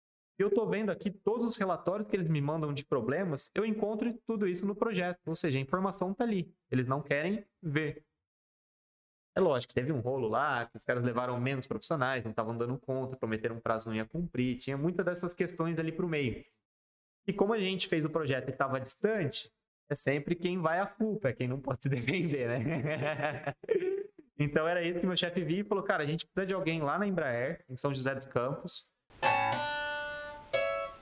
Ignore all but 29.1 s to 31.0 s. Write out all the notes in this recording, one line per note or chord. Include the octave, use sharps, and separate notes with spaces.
A2 C4 C#4 A5
D4
C#5 E5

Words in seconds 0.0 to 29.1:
eu estou vendo aqui todos os relatórios que eles me mandam de problemas, eu encontro tudo isso no projeto. Ou seja, a informação está ali. Eles não querem ver. É lógico, teve um rolo lá, que os caras levaram menos profissionais, não estavam dando conta, prometeram um prazo não ia cumprir, tinha muitas dessas questões ali para o meio. E como a gente fez o projeto e estava distante, é sempre quem vai a culpa, é quem não pode se defender, né? então era isso que meu chefe viu e falou, cara, a gente precisa de alguém lá na Embraer, em São José dos Campos,